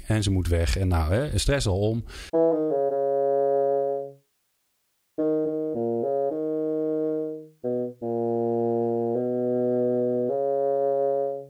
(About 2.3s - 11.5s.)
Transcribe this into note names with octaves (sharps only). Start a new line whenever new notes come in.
E3
D#3
C#3
C#3
D#3
D#3
A#2
C#3
D#3
B2
A#2
B2
C#3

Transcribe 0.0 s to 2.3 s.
En ze moet weg. En nou, hè, stress al om.